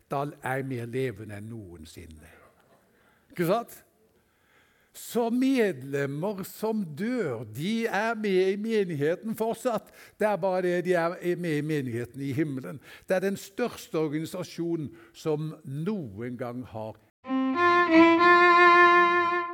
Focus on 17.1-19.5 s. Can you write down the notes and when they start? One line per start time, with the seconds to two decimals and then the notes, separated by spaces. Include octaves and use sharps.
17.25 C4
17.56 F4
17.90 E4
18.20 F4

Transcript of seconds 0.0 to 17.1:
Da er jeg mer levende enn noensinne. Ikke sant? Så medlemmer som dør, de er med i menigheten fortsatt. Det er bare det de er med i menigheten i himmelen. Det er den største organisasjonen som noen gang har